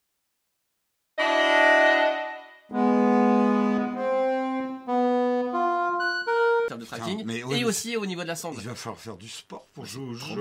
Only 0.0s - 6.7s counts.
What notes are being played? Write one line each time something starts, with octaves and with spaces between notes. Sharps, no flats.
D4 E4 F#4 D#5
G#3 B3
C4
B3
F4
F#6
A#4